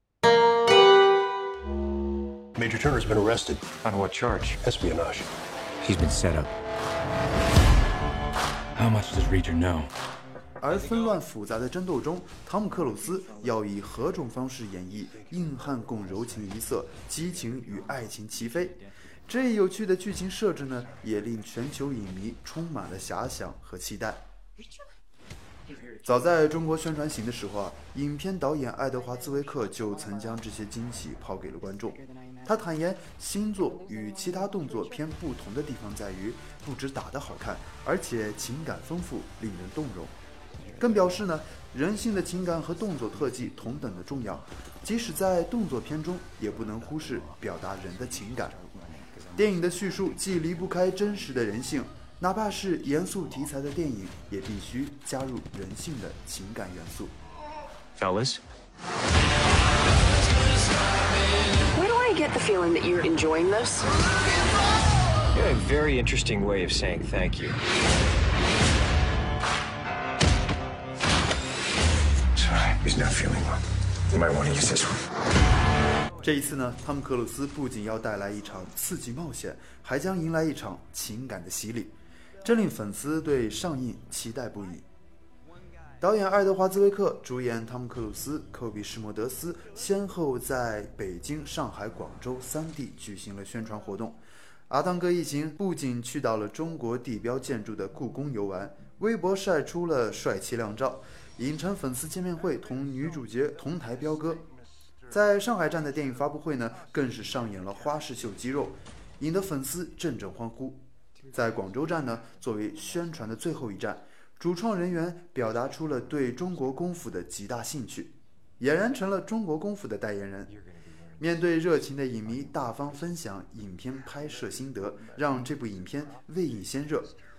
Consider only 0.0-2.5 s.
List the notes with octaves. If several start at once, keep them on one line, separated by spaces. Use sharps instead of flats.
A#3
G4 B4 F#5
C#2